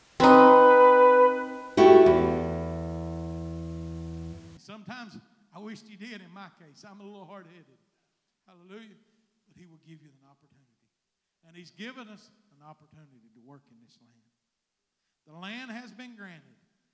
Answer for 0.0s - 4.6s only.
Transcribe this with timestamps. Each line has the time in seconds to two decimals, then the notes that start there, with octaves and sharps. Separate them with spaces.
0.20 C4 D#4 B4
1.77 A3 E4 F#4 G4
2.06 E2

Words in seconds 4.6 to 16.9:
Sometimes I wished He did in my case. I'm a little hard headed. Hallelujah. But He will give you an opportunity. And He's given us an opportunity to work in this land. The land has been granted.